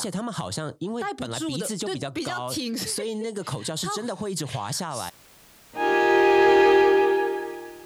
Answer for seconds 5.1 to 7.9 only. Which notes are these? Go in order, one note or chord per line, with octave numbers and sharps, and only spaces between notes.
D#4 F4 G4 A#4 G#5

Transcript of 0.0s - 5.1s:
而且他们好像因为本来鼻子就比较高，所以那个口罩是真的会一直滑下来。